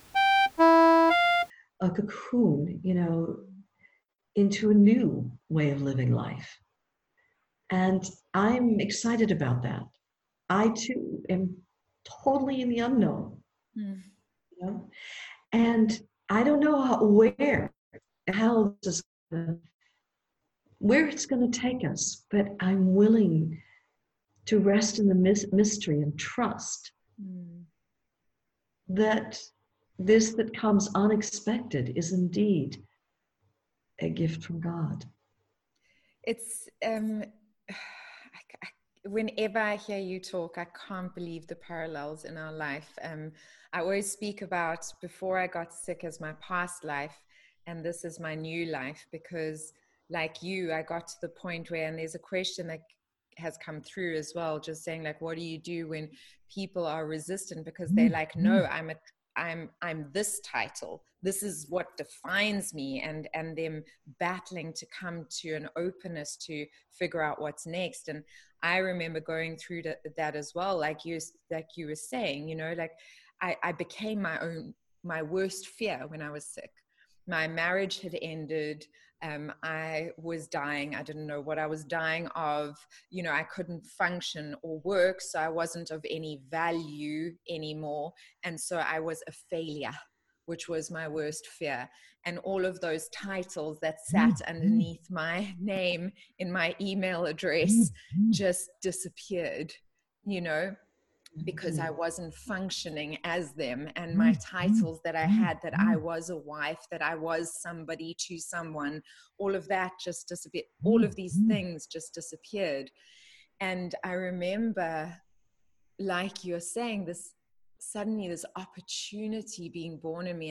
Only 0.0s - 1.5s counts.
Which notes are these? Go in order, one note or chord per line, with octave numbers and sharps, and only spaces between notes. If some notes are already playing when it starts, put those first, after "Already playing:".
G5
E4
F5